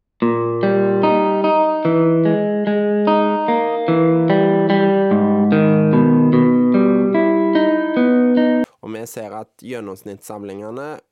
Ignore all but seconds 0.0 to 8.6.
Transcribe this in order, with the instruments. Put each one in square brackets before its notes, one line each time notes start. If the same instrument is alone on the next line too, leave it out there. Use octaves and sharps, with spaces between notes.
[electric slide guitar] A#2
G3
D#4
D#4
E3
G#3
G#3
D#4
A#3
E3
G3
G3
G#2
D#3
B2
B2
G3
E4
D#4
B3
D#4